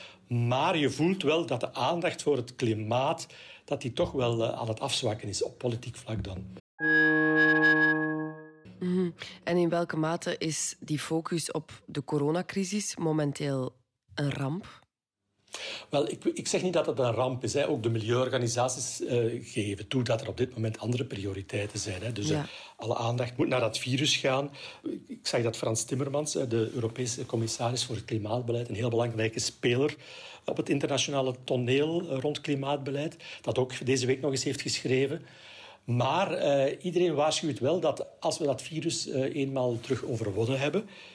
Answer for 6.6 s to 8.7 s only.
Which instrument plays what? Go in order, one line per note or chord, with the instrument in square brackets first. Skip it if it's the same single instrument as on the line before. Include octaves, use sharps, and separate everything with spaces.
[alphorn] D#3 [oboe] G#5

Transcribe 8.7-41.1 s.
-hmm. En in welke mate is die focus op de coronacrisis momenteel een ramp? Wel, ik, ik, zeg niet dat het een ramp is. Hè. Ook de milieuorganisaties uh, geven toe dat er op dit moment andere prioriteiten zijn. Hè. Dus ja. uh, alle aandacht moet naar dat virus gaan. Ik zag dat Frans Timmermans, de Europese commissaris voor het klimaatbeleid, een heel belangrijke speler op het internationale toneel rond klimaatbeleid, dat ook deze week nog eens heeft geschreven. Maar uh, iedereen waarschuwt wel dat als we dat virus eenmaal terug overwonnen hebben,